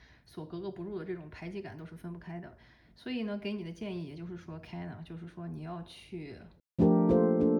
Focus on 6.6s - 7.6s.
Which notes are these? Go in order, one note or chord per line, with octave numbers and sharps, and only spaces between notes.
F3 A3 D4 G4 A#4
A#3 F4 A4 C5
A#3 D4 A4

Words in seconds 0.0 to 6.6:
所格格不入的这种排挤感都是分不开的。所以呢，给你的建议，也就是说，开呢，就是说你要去